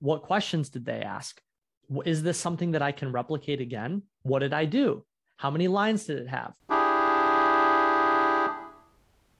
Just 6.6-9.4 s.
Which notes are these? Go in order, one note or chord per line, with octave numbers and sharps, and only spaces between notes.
D4 E4 G4 G#4